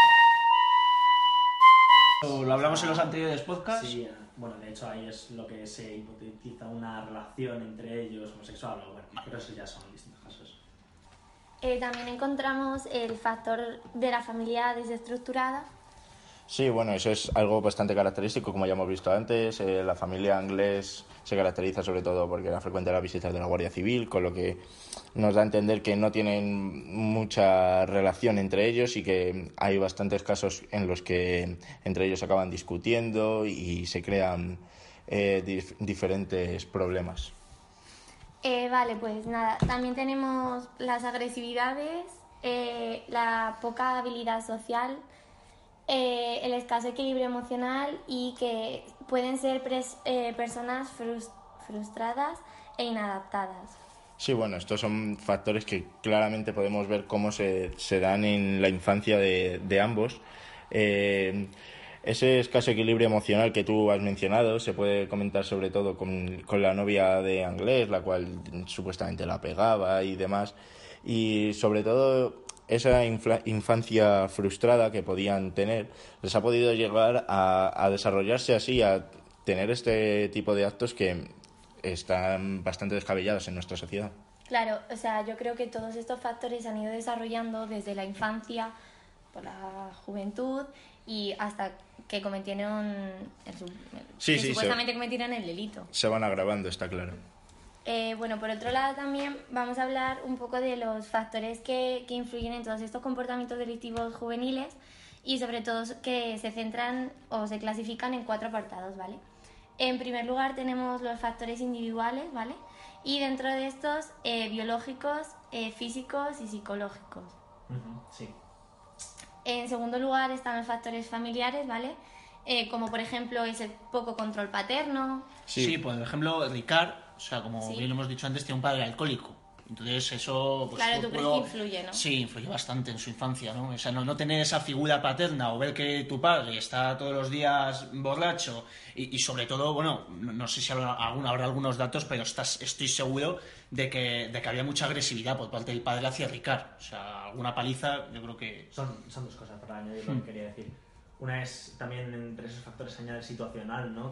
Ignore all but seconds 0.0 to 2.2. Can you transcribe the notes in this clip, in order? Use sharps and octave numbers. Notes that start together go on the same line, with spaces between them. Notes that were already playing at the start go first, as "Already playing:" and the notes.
Already playing: A#5
B5
C6
B5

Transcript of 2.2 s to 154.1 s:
Eso lo hablamos en los anteriores podcasts. Sí, bueno, de hecho ahí es lo que se hipotetiza una relación entre ellos homosexual, o bueno, pero eso ya son distintos casos. Eh, también encontramos el factor de la familia desestructurada. Sí, bueno, eso es algo bastante característico, como ya hemos visto antes. Eh, la familia inglés se caracteriza sobre todo porque era frecuente las visitas de la Guardia Civil, con lo que nos da a entender que no tienen mucha relación entre ellos y que hay bastantes casos en los que entre ellos acaban discutiendo y se crean eh, dif- diferentes problemas. Eh, vale, pues nada, también tenemos las agresividades, eh, la poca habilidad social, eh, el escaso equilibrio emocional y que pueden ser pres- eh, personas frus- frustradas e inadaptadas. Sí, bueno, estos son factores que claramente podemos ver cómo se, se dan en la infancia de, de ambos. Eh, ese escaso equilibrio emocional que tú has mencionado se puede comentar sobre todo con, con la novia de Anglés, la cual supuestamente la pegaba y demás. Y sobre todo esa infancia frustrada que podían tener les ha podido llegar a, a desarrollarse así, a tener este tipo de actos que están bastante descabellados en nuestra sociedad. Claro, o sea, yo creo que todos estos factores han ido desarrollando desde la infancia, por la juventud y hasta que cometieron el, Sí, que sí, supuestamente cometieron el delito. Se van agravando, está claro. Eh, bueno, por otro lado también vamos a hablar un poco de los factores que, que influyen en todos estos comportamientos delictivos juveniles y sobre todo que se centran o se clasifican en cuatro apartados, ¿vale? En primer lugar tenemos los factores individuales, ¿vale? Y dentro de estos, eh, biológicos, eh, físicos y psicológicos. Sí. En segundo lugar están los factores familiares, ¿vale? Eh, como por ejemplo ese poco control paterno, Sí. Sí, por ejemplo, Ricard, o sea, como Sí. bien hemos dicho antes, tiene un padre alcohólico. Entonces eso... Pues, Claro, ¿tú crees que influye, no? Sí, influye bastante en su infancia, ¿no? O sea, no, no tener esa figura paterna o ver que tu padre está todos los días borracho y, y sobre todo, bueno, no, no sé si habrá, algún- habrá algunos datos, pero estás, estoy seguro de que, de que había mucha agresividad por parte del padre hacia Ricard. O sea, alguna paliza, yo creo que... Son, son dos cosas para añadir lo que quería decir. Una es también entre esos factores añade situacional, ¿no?